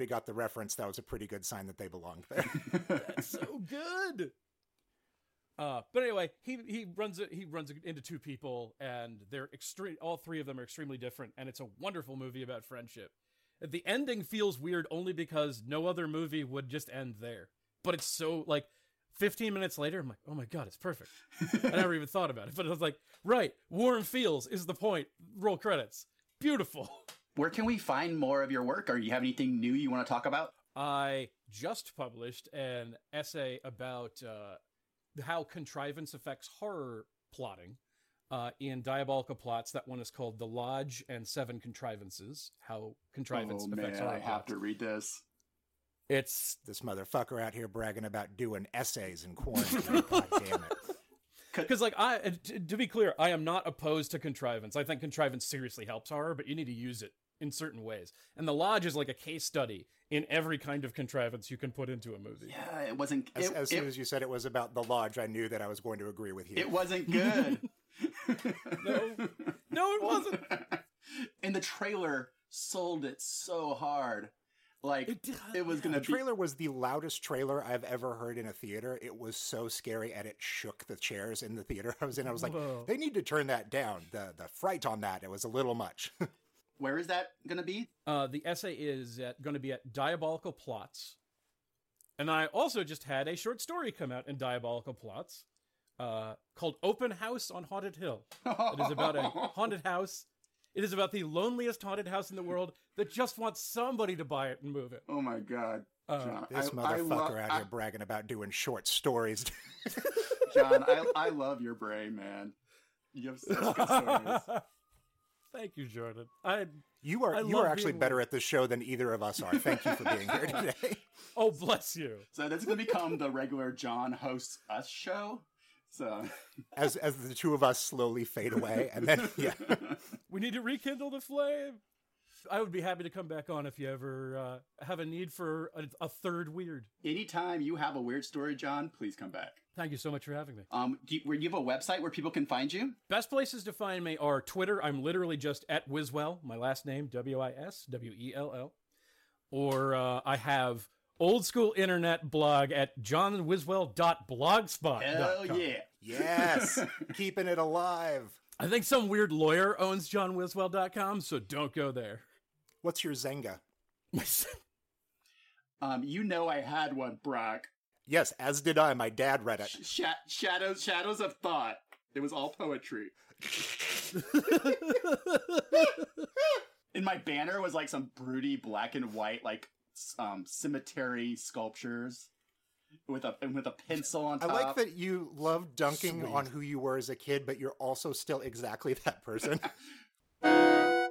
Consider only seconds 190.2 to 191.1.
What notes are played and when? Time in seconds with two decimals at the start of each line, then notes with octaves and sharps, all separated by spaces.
190.44 C#3 F3 D#4 F4 B4 F#5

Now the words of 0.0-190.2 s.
got the reference, that was a pretty good sign that they belonged there. That's so good. Uh, but anyway, he he runs it. He runs into two people, and they're extreme. All three of them are extremely different, and it's a wonderful movie about friendship. The ending feels weird only because no other movie would just end there. But it's so like. 15 minutes later, I'm like, oh my god, it's perfect. I never even thought about it, but I was like, right, warm feels is the point. Roll credits. Beautiful. Where can we find more of your work? Or you have anything new you want to talk about? I just published an essay about uh, how contrivance affects horror plotting uh, in Diabolical Plots. That one is called The Lodge and Seven Contrivances How Contrivance oh Affects man, Horror I have Plots. to read this. It's this motherfucker out here bragging about doing essays in quarantine. God damn it. because, like, I uh, to be clear, I am not opposed to contrivance. I think contrivance seriously helps horror, but you need to use it in certain ways. And The Lodge is like a case study in every kind of contrivance you can put into a movie. Yeah, it wasn't. As, it, as it- soon as you said it was about the lodge, I knew that I was going to agree with you. it wasn't good. No, no, it wasn't. and the trailer sold it so hard. Like It it, was gonna the be. trailer was the loudest trailer I've ever heard in a theater. It was so scary and it shook the chairs in the theater I was in. I was like, Whoa. they need to turn that down. The the fright on that, it was a little much. Where is that gonna be? Uh, the essay is going to be at Diabolical Plots. And I also just had a short story come out in Diabolical Plots uh, called Open House on Haunted Hill. It is about a haunted house. It is about the loneliest haunted house in the world that just wants somebody to buy it and move it. Oh my god, Uh, John! this I, motherfucker I lo- out I- here bragging about doing short stories. John, I, I love your brain, man. You have such good stories. Thank you, Jordan. I You are I you are actually being better at this show than either of us are. Thank you for being here today. oh bless you. So this is gonna become the regular John hosts us show. So As as the two of us slowly fade away, and then yeah, We need to rekindle the flame. I would be happy to come back on if you ever uh, have a need for a, a third weird. anytime you have a weird story, John, please come back. Thank you so much for having me. Um, do you, where you have a website where people can find you? Best places to find me are Twitter. I'm literally just at Wiswell, my last name, W I S W E L L. Or uh, I have old school internet blog at johnwiswell.blogspot. Hell yeah! yes, keeping it alive. I think some weird lawyer owns johnwiswell.com, so don't go there. What's your Xanga? Um, you know I had one, Brock. Yes, as did I. My dad read it. Sh- shadows, shadows of thought. It was all poetry. And my banner was like some broody black and white, like um, cemetery sculptures with a and with a pencil on top. I like that you love dunking Sweet. on who you were as a kid, but you're also still exactly that person.